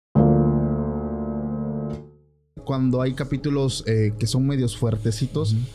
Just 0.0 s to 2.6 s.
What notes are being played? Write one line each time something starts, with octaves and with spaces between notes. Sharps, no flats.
D2 D3 F3 A#3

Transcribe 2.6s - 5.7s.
cuando hay capítulos eh, que son medios fuertecitos.